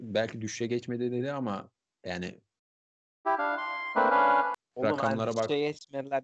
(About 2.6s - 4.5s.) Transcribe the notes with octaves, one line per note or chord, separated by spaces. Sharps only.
E4 G4
D4 F5
C6
A3 A#3 C4 D4 B4
C#4 D4 B4 F5